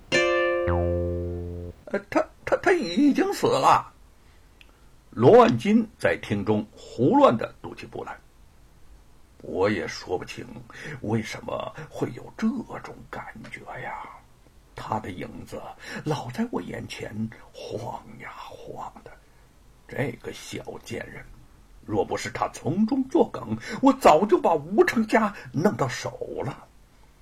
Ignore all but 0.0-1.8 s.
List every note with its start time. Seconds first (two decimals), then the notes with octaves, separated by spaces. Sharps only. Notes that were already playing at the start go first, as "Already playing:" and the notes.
0.12 F4 C5 D5 F7
0.67 F2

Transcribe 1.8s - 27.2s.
呃，他他他已经死了。”罗万金在厅中胡乱的踱起步来。我也说不清为什么会有这种感觉呀，他的影子老在我眼前晃呀晃的。这个小贱人，若不是他从中作梗，我早就把吴成家弄到手了。